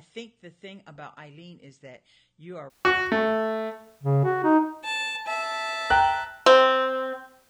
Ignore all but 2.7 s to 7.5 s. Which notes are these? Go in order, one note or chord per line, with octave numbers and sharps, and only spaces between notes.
F#4
A3
C#3
F#4
D#4
A5
E5 A5
G5 A#5 F#6
C4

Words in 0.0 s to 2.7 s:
think the thing about Ileane is that you are